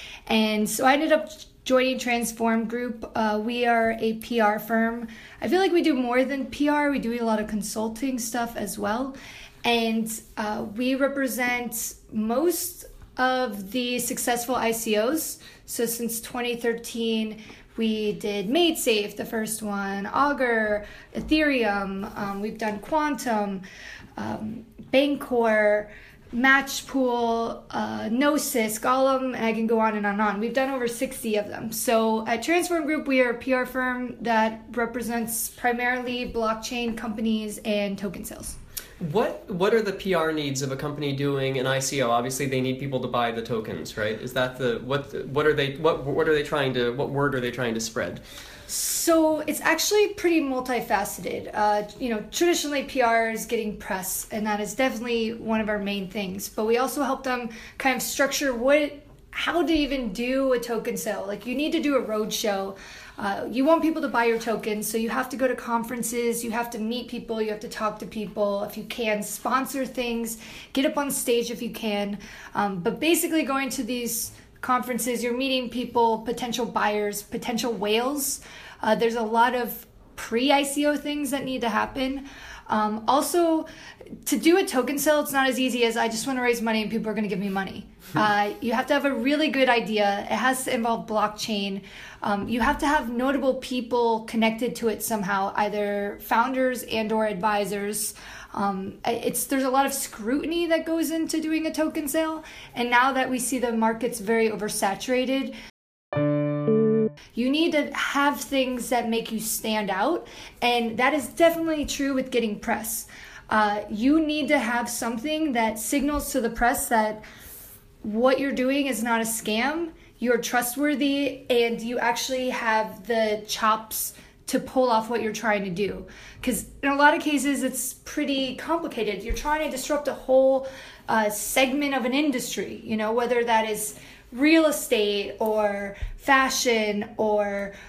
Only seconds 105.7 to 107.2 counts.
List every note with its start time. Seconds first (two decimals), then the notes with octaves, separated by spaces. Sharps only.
106.13 D3 D5
106.67 A3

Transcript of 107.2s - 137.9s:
you need to have things that make you stand out, and that is definitely true with getting press. Uh, you need to have something that signals to the press that what you're doing is not a scam, you're trustworthy, and you actually have the chops to pull off what you're trying to do. Because in a lot of cases, it's pretty complicated. You're trying to disrupt a whole uh, segment of an industry, you know, whether that is real estate or fashion or